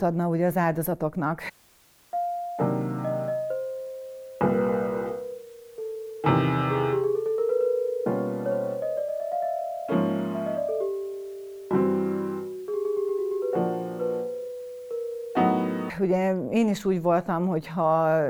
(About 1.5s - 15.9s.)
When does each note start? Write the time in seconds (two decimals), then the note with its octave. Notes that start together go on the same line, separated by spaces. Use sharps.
2.13 F5
2.58 C3 D#3 F#3 A#3 D4
3.04 D#5
3.28 D#5
3.50 C5
4.41 C2 A#2 G3 A#3 B4
4.57 B4
4.71 A#4
5.78 A4
6.24 E2 C3 D#3
6.70 G#4
6.80 G#4
6.93 G4
7.04 G#4
7.15 A4
7.26 A4
7.38 A#4
7.49 B4
7.61 B4
8.06 B2 G3 A#3 C#4 F4
8.46 C#5
8.52 C5
8.82 D#5
8.97 D5
9.08 D#5
9.20 E5
9.32 F5
9.42 E5
9.89 G#2 F3 A#3 C#4
10.35 E5
10.46 D#5
10.57 D5
10.69 A4
10.80 G4
11.71 G2 E3 G3 C4 E4 F#4
12.68 G#4
12.74 G4
12.85 G#4
12.97 G4
13.08 G4
13.19 F#4
13.31 G4
13.42 B4
13.53 A#2 F3 A#3 D4 F#4 C5
14.00 B4
14.91 A#4
15.35 A2 F#3 B3 D#4 F#4